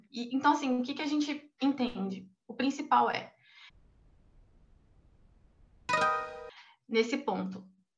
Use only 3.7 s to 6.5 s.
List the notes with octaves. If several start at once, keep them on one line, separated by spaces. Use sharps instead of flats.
A#4 B4 D#5 G5